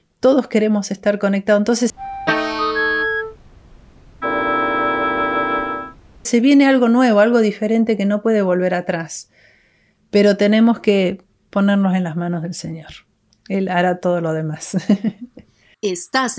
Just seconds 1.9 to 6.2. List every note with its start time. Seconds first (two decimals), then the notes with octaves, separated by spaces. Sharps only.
1.98 G5
2.27 A3 D#4
2.59 A4 D#6
2.75 G#6
4.23 G2 A#2 D3 C4 D#4 E4